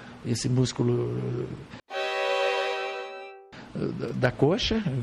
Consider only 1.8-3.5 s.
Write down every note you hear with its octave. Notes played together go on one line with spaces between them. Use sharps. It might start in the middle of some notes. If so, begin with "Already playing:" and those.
G4 B4 C#5 D#5 E6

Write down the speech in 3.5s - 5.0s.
da coxa,